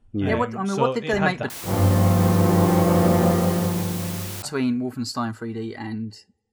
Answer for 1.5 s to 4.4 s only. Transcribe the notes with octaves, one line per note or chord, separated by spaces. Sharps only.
F#1 G2 F3